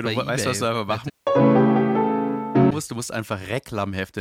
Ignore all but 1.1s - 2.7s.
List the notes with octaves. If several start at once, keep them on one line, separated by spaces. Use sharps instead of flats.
C#5
C#3 E3 A3 B4
G4
G4
A4
C#3 F#3 A3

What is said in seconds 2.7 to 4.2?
musst? Du musst einfach Reklamhefte